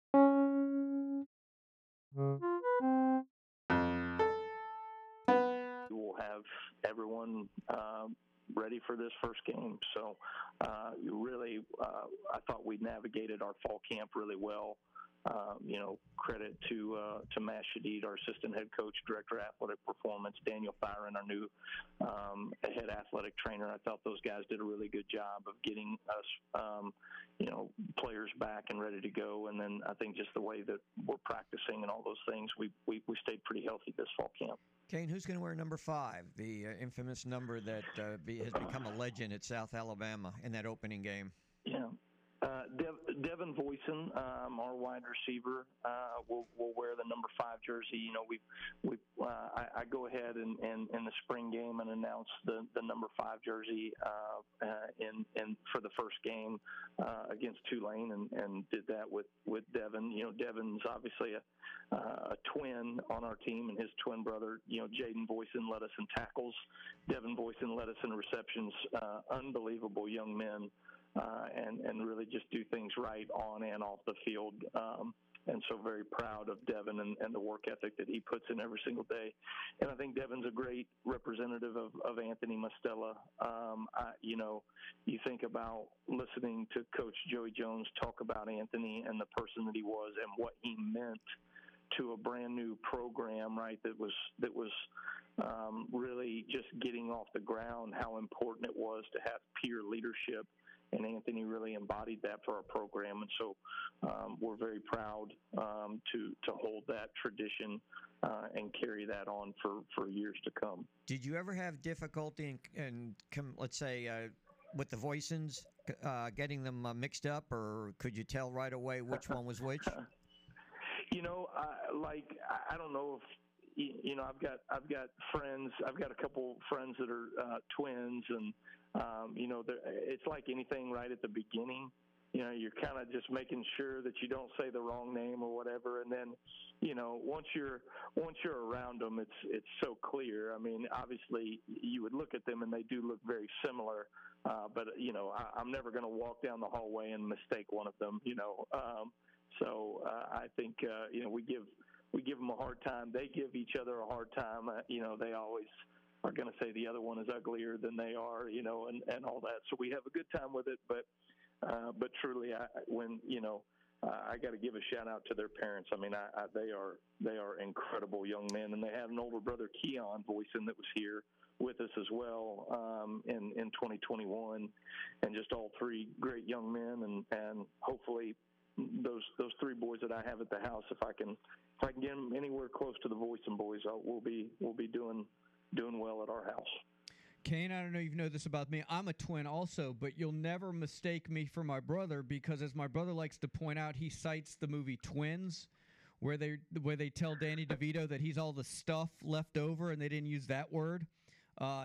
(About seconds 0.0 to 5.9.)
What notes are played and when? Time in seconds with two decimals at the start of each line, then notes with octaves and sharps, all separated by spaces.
0.14 C#4
2.14 C#3
2.40 F4
2.62 B4
2.81 C4
3.70 F2
4.19 A4
5.28 B3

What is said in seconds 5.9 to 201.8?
will have everyone um, ready for this first game. So, uh, really, uh, I thought we navigated our fall camp really well. Um, you know, credit to uh, to Matt Shadid, our assistant head coach, director of athletic performance, Daniel Fyron, our new um, head athletic trainer. I thought those guys did a really good job of getting us, um, you know, players back and ready to go. And then I think just the way that we're practicing and all those things, we we, we stayed pretty healthy this fall camp. Kane, who's going to wear number five, the uh, infamous number that uh, be, has become a legend at South Alabama in that opening game? Yeah, uh, Dev, Devin Voisin, um, our wide receiver, uh, will will wear the number five jersey. You know, we we uh, I, I go ahead and, and in the spring game and announce the, the number five jersey uh, uh, in in for the first game uh, against Tulane, and, and did that with with Devin. You know, Devin's obviously a, uh, a twin on our team, and his twin brother, you know, Jaden Voisin led us in tackles. Devin Voisin led us in receptions. Uh, unbelievable young men uh, and and really just do things right on and off the field. Um, and so very proud of Devin and, and, the work ethic that he puts in every single day. And I think Devin's a great representative of, of Anthony Mostella. Um, I, you know, you think about listening to Coach Joey Jones talk about Anthony and the person that he was and what he meant to a brand new program, right? That was that was um, really just getting off the ground. How important it was to have peer leadership and Anthony really embodied that for our program. And so um, we're very proud um, to to hold that tradition uh, and carry that on for for years to come. Did you ever have difficulty in, in com, let's say, uh, with the Voisins, uh, getting them uh, mixed up, or could you tell right away which one was which? you know, like I don't know if you know, I've got I've got friends. I've got a couple friends that are uh, twins, and um, you know, it's like anything right at the beginning. You know, you're kind of just making sure that you don't say the wrong name or whatever, and then, you know, once you're once you're around them, it's it's so clear. I mean, obviously, you would look at them and they do look very similar, uh, but you know, I, I'm never going to walk down the hallway and mistake one of them. You know, um, so uh, I think uh, you know we give we give them a hard time. They give each other a hard time. Uh, you know, they always are going to say the other one is uglier than they are. You know, and and all that. So we have a good time with it, but uh, but truly, I, when you know. Uh, I got to give a shout out to their parents. I mean, I, I, they are they are incredible young men, and they had an older brother, Keon Voisin, that was here with us as well um, in in 2021, and just all three great young men, and and hopefully those those three boys that I have at the house, if I can if I can get them anywhere close to the Voisin boys, I'll, we'll be we'll be doing doing well at our house. Kane, I don't know if you know this about me. I'm a twin also, but you'll never mistake me for my brother because, as my brother likes to point out, he cites the movie Twins, where they where they tell Danny DeVito that he's all the stuff left over, and they didn't use that word. Uh,